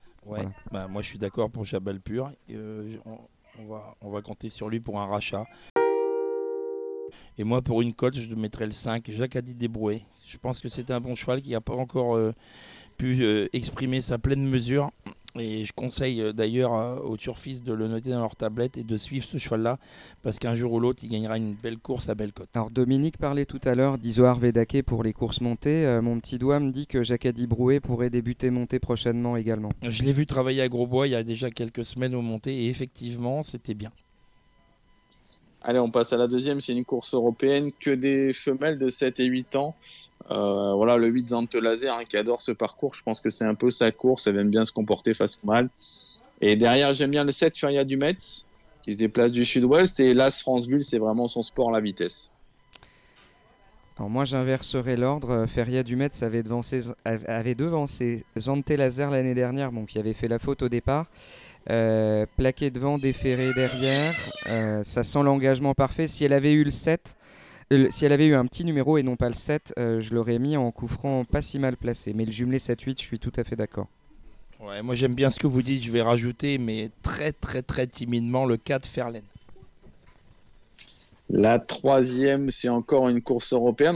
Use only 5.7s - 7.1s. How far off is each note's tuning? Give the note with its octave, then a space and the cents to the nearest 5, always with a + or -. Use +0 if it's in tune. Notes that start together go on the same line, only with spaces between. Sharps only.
E4 +0 G4 +0 A#4 +15